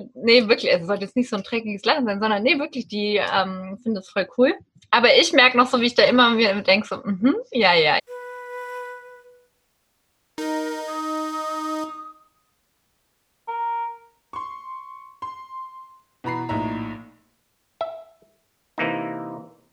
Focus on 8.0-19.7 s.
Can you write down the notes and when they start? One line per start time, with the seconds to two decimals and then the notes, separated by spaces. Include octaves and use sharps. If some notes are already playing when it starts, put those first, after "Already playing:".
8.08 B4
10.38 D#4 A#4
10.87 D#6
13.48 A#4
14.33 C6 C#6
15.22 C6
16.24 B2 E3 A#5 B5 C7
16.49 A#1 A2 D#4 E5 A#5
17.81 E5
18.78 C3 E3 A#3 D#4